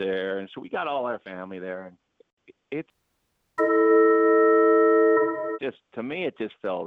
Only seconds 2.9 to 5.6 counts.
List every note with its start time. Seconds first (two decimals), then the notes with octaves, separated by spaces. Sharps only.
3.58 E4 A4 D#5